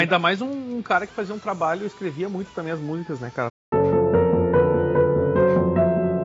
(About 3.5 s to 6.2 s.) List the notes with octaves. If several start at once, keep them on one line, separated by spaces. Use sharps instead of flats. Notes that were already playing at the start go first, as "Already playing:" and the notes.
F#1 A4
F3 A4
F2 A#4
F2
D3 B4
F3
D3 B4
F#1
F#3 C5
F2
F2 E5
F#3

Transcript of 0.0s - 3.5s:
Ainda mais um, um cara que fazia um trabalho, escrevia muito também as músicas, né, cara?